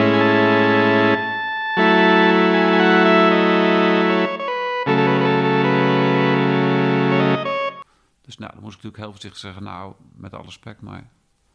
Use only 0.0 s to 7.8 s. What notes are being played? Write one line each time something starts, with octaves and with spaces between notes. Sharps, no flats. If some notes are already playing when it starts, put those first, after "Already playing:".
Already playing: A2 G#3 C#4 E4
G#5
A5
F#3 A3 E4
G#5
G#5
F#5
E5
D#5
C#5
C#5
B4
C#3 F#3 A3 A4
A4
B4
B4
A4
A4
B4
C#5
D#5
C#5